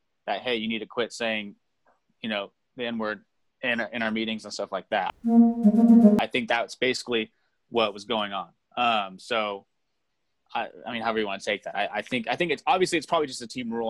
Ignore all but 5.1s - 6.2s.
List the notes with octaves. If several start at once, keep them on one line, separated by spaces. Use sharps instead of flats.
A#3
G#3
A#3
A#3
G#3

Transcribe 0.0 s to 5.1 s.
that hey, you need to quit saying, you know, the N word in in our meetings and stuff like that.